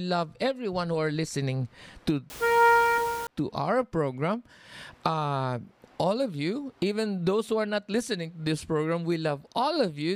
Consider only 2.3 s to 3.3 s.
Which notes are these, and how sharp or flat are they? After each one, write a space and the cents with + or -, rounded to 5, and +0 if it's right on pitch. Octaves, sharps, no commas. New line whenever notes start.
A#4 +5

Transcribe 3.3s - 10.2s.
to our program. Uh, all of you, even those who are not listening to this program, we love all of you